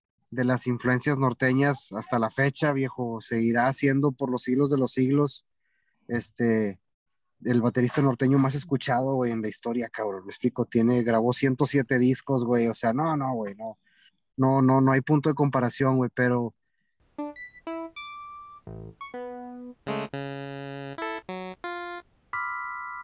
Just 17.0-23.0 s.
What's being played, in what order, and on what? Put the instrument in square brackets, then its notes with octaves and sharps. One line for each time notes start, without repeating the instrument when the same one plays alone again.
[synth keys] D4
B6
E4
D6
A1
C#6
B3
[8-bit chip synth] C#3 G#3 A3
C#3
E4 A4
F#3
F4
[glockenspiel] B5 C6 D6 E6 F6 B6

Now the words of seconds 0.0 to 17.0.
de las influencias norteñas hasta la fecha, viejo, seguirá siendo por los siglos de los siglos, este, el baterista norteño más escuchado, güey, en la historia, cabrón, me explico, tiene, grabó 107 discos, güey, o sea, no, no, güey, no, no, no, no hay punto de comparación, güey, pero